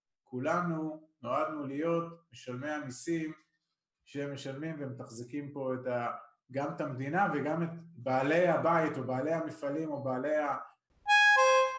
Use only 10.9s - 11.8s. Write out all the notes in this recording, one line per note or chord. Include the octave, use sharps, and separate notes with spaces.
G#5
C5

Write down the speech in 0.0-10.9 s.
כולנו נועדנו להיות משלמי המיסים שמשלמים ומתחזקים פה את ה, גם את המדינה וגם את בעלי הבית או בעלי המפעלים או בעלי